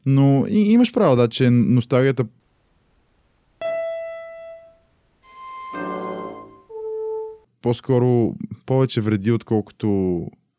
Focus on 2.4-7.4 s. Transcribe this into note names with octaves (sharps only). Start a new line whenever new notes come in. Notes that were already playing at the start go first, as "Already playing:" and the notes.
E5
C6
A1 F#3 D4 C5
A4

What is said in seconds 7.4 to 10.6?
по-скоро повече вреди, отколкото